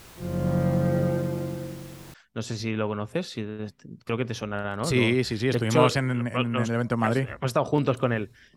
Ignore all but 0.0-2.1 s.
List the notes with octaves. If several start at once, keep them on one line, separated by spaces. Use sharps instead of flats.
F#1 F3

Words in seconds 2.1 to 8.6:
No sé si lo conoces, creo que te sonará, ¿no? Sí, sí, sí, estuvimos en, el evento en Madrid. Hemos estado juntos con él.